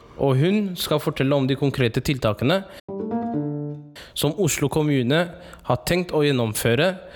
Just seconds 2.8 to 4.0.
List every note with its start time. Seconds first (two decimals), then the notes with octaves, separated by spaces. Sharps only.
2.88 G3
3.00 A3
3.11 A#3
3.22 A#3
3.33 D3